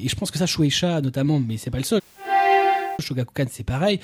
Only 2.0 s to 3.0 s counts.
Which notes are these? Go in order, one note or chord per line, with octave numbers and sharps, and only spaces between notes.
F4 G4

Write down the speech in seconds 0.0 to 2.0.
Et je pense que ça, Shueisha notamment, mais c'est pas le seul.